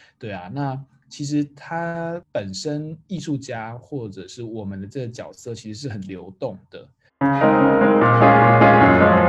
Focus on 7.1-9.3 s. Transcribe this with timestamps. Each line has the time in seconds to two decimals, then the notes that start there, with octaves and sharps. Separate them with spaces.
7.21 C#3
7.41 G#3 C4 D#4 A#4
7.61 C#3
7.81 G#3 C4 D#4 A#4
8.01 A#2
8.21 G#3 C#4 F4 G#4
8.42 A#2
8.61 G#3 C#4 F4 G#4
8.80 F#2
9.01 F3 G#3